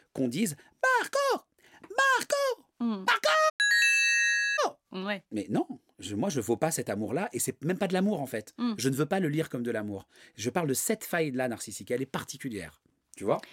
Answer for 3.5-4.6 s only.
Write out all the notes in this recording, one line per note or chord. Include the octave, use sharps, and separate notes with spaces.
G#6
A#6
E7
E7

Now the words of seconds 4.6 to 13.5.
Ouais. Mais non, je- moi je vaux pas cet amour-là et c'est même pas de l'amour en fait. Mm. Je ne veux pas le lire comme de l'amour. Je parle de cette faille-là narcissique, elle est particulière. Tu vois?